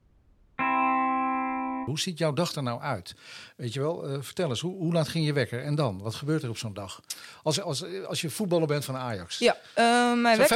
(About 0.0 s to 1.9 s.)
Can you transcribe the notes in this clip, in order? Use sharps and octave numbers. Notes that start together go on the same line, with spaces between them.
C4 E4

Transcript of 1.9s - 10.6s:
Hoe ziet jouw dag er nou uit? Weet je wel, eh, vertel eens, hoe, hoe laat ging je wekker? En dan, wat gebeurt er op zo'n dag? Als, als, als je voetballer bent van Ajax. Ja, eh, mijn zijn wekker...